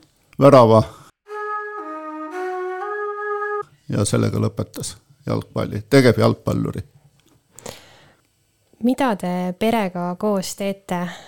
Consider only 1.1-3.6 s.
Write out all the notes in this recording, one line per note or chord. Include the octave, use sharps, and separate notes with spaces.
G#4
D#4
F#4
G#4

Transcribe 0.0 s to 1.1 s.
värava